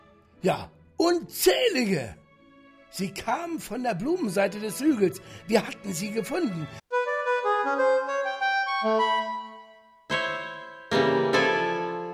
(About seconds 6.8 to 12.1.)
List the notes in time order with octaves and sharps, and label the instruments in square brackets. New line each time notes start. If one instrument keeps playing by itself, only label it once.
[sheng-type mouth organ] B4
D5
B4
G#4
C#4
C5
C#5
G5
G5
C#6
A3
B5
[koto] E4 C5 C#5 E5
C#3 E3 G3 A#3
F3 E4 F4 A4 D5 G#5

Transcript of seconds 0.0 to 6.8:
ja, unzählige. Sie kamen von der Blumenseite des Hügels. Wir hatten sie gefunden.